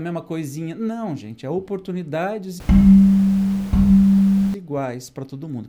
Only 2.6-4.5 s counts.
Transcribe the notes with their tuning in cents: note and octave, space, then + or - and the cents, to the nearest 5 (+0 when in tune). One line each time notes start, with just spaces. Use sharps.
G3 -10
G3 -5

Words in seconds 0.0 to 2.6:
mesma coisinha. Não, gente, é oportunidades